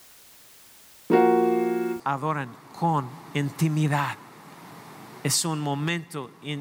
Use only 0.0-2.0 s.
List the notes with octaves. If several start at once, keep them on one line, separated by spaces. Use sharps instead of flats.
F3 A#3 F#4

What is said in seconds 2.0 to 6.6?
adoran con intimidad. Es un momento